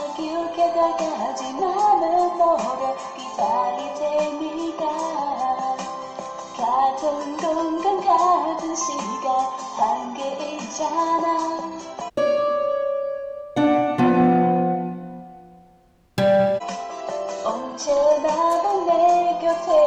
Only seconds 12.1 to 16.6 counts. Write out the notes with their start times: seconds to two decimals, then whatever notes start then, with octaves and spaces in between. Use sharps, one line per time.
12.17 C#5 D5
13.56 D4 F#5
13.98 F3 B3
16.18 G3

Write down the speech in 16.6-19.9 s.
往前那帮你叫听